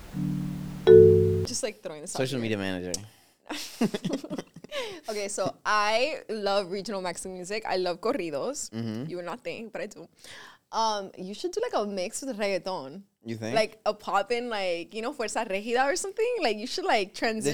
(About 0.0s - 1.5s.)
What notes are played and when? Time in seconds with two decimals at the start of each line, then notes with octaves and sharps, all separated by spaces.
0.13 D3 F#3 B3 D4
0.87 G2 E3 A3 F#4 A4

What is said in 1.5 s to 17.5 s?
just, like, throwing this out Social media manager. Okay, so I love regional Mexican music. I love corridos. Mm-hmm. You would not think, but I do. Um, you should do like a mix with reggaeton. You think? Like a pop in, like, you know, Fuerza Regida or something. Like, you should like transition.